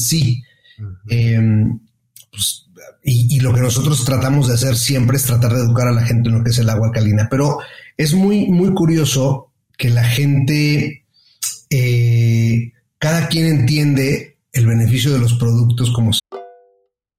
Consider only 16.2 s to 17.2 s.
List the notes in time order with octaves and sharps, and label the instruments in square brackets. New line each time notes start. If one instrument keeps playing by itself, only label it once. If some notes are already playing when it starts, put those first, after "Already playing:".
[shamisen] G4 B4 F5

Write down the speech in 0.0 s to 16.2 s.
sí. Em, pues, y, lo que nosotros tratamos de hacer siempre es tratar de educar a la gente en lo que es el agua alcalina. Pero es muy, muy curioso que la gente, eh, cada quien entiende el beneficio de los productos como,